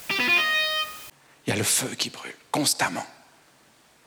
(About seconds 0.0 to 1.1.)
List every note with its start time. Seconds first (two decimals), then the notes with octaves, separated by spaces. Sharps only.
0.11 G4
0.20 B3
0.29 F4
0.38 D#5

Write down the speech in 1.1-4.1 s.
il y a le feu qui brûle constamment.